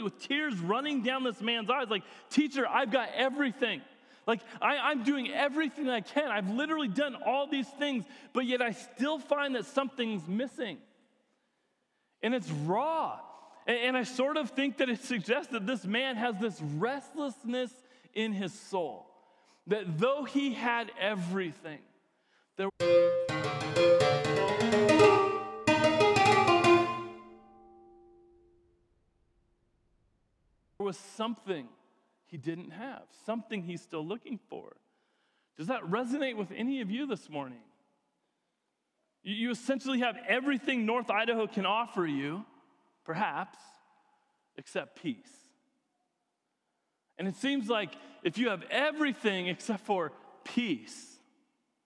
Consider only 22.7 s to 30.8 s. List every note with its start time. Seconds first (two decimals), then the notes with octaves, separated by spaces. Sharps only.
22.80 F3
23.29 D#3
23.44 D3
23.61 D#3
23.76 F3
24.00 D3
24.24 D#3
24.36 G3
24.48 G#3
24.60 A#3
24.72 G#3
24.89 D#4
24.99 G#4
25.04 G4
25.67 D#4
25.84 D#4
26.00 G#4
26.16 G4
26.26 G#4
26.32 G4
26.48 F4
26.64 F4